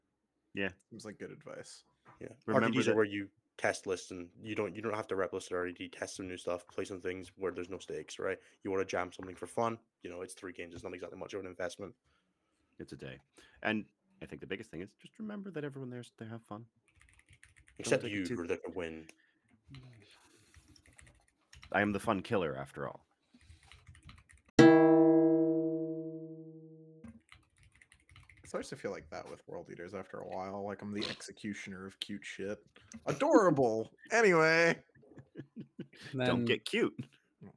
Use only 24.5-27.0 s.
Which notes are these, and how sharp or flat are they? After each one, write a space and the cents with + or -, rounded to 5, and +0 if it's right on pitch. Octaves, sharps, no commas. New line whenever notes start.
D#3 +35 E4 +0